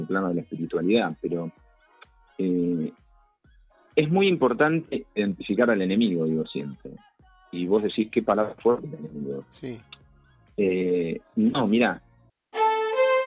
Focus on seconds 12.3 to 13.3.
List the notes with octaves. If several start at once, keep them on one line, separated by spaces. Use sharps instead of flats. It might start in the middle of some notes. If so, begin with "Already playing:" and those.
A4
C5